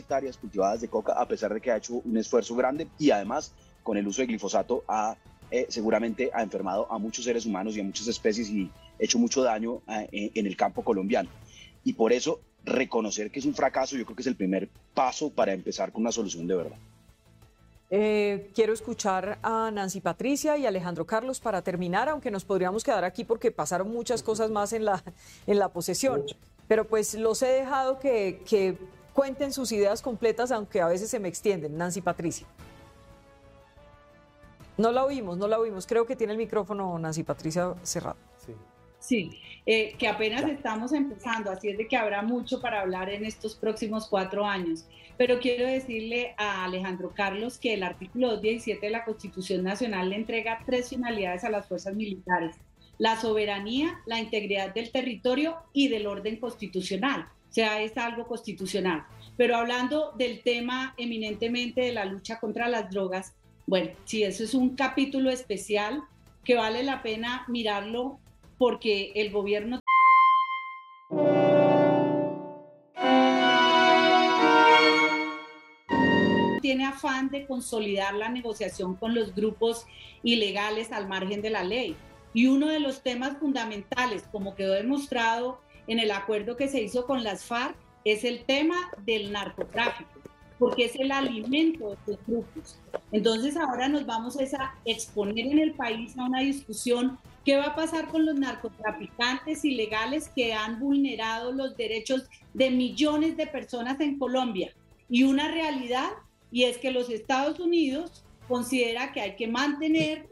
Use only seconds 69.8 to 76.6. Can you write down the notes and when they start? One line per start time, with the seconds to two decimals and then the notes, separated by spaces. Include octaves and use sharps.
69.88 C6
71.12 C3 D#3 E3 F#3 D4
72.98 C4 E4 F#4 F#5
73.36 B3 F#5
74.39 D#4 A#4
74.70 C#6
75.91 F1 G2 A#5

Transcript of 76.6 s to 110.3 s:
tiene afán de consolidar la negociación con los grupos ilegales al margen de la ley. Y uno de los temas fundamentales, como quedó demostrado en el acuerdo que se hizo con las FARC, es el tema del narcotráfico, porque es el alimento de estos grupos. Entonces ahora nos vamos a exponer en el país a una discusión qué va a pasar con los narcotraficantes ilegales que han vulnerado los derechos de millones de personas en Colombia y una realidad, y es que los Estados Unidos considera que hay que mantener